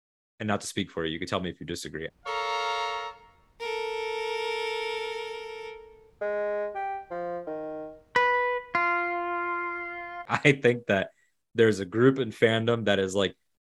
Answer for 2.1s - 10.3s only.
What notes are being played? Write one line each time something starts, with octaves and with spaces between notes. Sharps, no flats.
A4 A#4 C#5 F5 A#5
A4 A#4
G#3
G4
F3
D#3
B4
F4